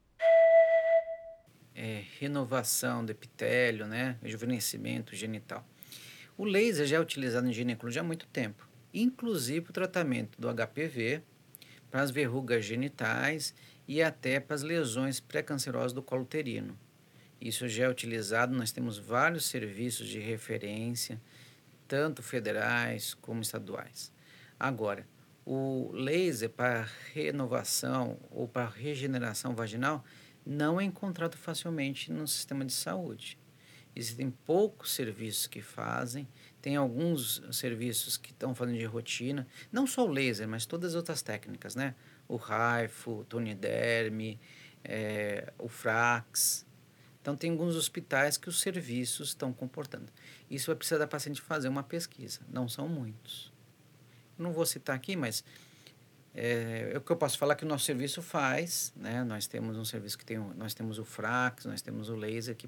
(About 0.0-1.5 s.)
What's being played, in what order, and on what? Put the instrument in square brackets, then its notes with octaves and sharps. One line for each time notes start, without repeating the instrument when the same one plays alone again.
[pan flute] E5